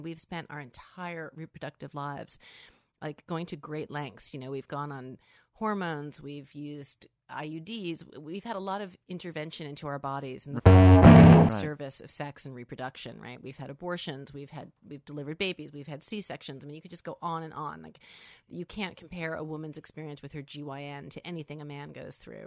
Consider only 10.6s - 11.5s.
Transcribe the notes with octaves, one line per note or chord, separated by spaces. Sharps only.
F#2
E1 G2 E3 A#3